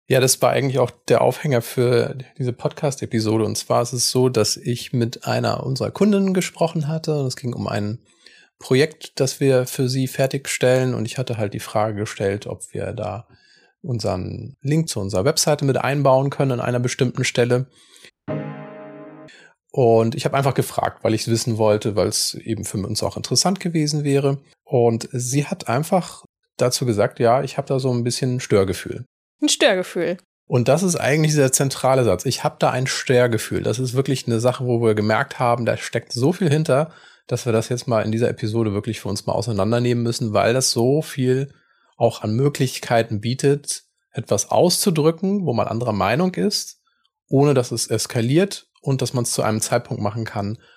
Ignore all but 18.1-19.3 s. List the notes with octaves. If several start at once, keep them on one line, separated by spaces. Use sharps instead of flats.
D3 D#3 G#3 C4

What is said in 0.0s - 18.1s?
Ja, das war eigentlich auch der Aufhänger für diese Podcast-Episode. Und zwar ist es so, dass ich mit einer unserer Kundinnen gesprochen hatte. Und es ging um ein Projekt, das wir für sie fertigstellen. Und ich hatte halt die Frage gestellt, ob wir da unseren Link zu unserer Webseite mit einbauen können an einer bestimmten Stelle.